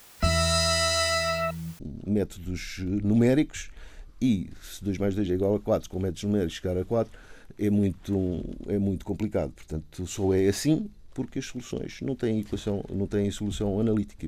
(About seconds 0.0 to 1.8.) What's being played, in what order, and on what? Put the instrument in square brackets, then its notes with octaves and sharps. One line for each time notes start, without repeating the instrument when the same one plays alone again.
[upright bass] E2 E3 [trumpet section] A#4 B5 [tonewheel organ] E5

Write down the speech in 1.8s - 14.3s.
métodos numéricos. E se 2 mais 2 é igual a 4, com métodos numéricos chegar a 4, é muito, é muito complicado. Portanto, só é assim porque as soluções não têm equação, não têm solução analítica.